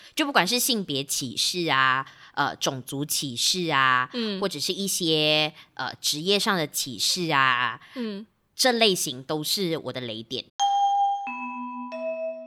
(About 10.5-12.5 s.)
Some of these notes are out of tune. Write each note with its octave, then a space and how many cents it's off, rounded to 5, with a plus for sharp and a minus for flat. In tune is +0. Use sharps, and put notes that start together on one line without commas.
G5 +35
B3 +5
E5 -30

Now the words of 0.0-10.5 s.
就不管是性别歧视啊，呃，种族歧视啊，嗯，或者是一些呃职业上的歧视啊，嗯，这类型都是我的雷点。